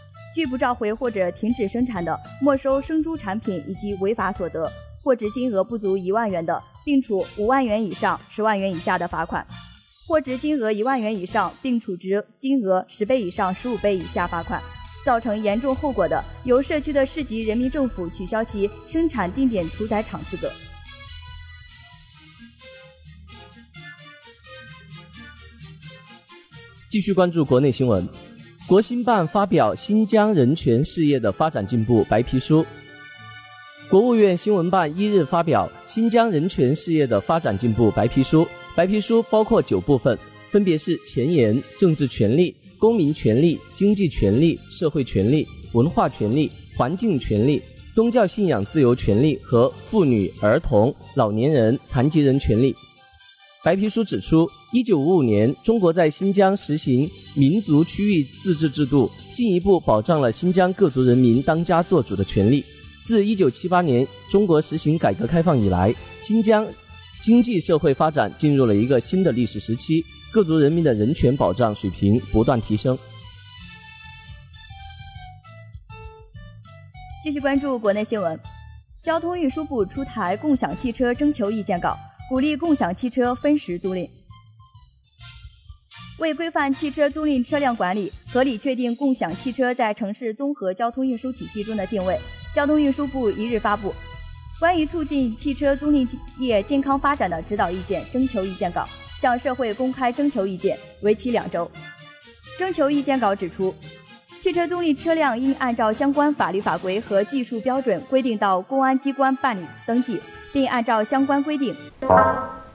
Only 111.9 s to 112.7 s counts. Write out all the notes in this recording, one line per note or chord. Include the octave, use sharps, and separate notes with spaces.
C4
F#2
C4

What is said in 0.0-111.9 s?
拒不召回或者停止生产的，没收生猪产品以及违法所得，货值金额不足一万元的，并处五万元以上十万元以下的罚款。货值金额一万元以上，并处值金额十倍以上十五倍以下罚款；造成严重后果的，由社区的市级人民政府取消其生产定点屠宰场资格。继续关注国内新闻，国新办发表《新疆人权事业的发展进步白皮书》。国务院新闻办一日发表《新疆人权事业的发展进步白皮书》。白皮书包括九部分，分别是前言、政治权利、公民权利、经济权利、社会权利、文化权利、环境权利、宗教信仰自由权利和妇女、儿童、老年人、残疾人权利。白皮书指出，一九五五年，中国在新疆实行民族区域自治制度，进一步保障了新疆各族人民当家作主的权利。自一九七八年中国实行改革开放以来，新疆。经济社会发展进入了一个新的历史时期，各族人民的人权保障水平不断提升。继续关注国内新闻，交通运输部出台共享汽车征求意见稿，鼓励共享汽车分时租赁。为规范汽车租赁车辆管理，合理确定共享汽车在城市综合交通运输体系中的定位，交通运输部一日发布《关于促进汽车租赁业健康发展的指导意见》征求意见稿，向社会公开征求意见，为期两周。征求意见稿指出，汽车租赁车辆应按照相关法律法规和技术标准规定到公安机关办理登记，并按照相关规定